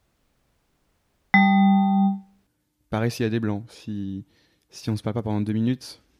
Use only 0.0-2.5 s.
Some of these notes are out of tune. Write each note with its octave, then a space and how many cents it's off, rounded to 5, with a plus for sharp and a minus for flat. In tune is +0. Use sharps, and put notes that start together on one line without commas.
G3 +0 A5 +0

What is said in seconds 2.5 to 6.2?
Pareil s'il y a des blancs, si si on se parle pas pendant deux minutes,